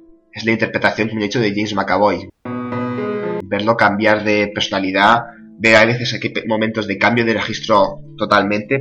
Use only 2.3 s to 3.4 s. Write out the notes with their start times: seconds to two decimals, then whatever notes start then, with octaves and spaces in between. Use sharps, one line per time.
2.45 B2
2.72 B2
2.98 G#3
3.23 F3